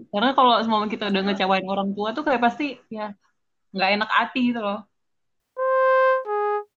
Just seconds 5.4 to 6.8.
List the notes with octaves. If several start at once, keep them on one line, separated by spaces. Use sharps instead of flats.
C5
G#4